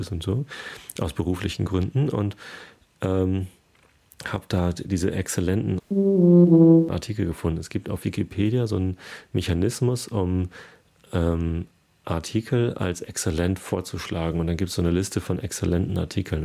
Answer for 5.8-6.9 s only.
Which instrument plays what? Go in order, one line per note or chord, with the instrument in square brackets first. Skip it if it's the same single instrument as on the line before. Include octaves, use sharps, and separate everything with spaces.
[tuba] G3
F3
E3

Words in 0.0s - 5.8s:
ist und so, aus beruflichen Gründen. Und ähm, habe da diese exzellenten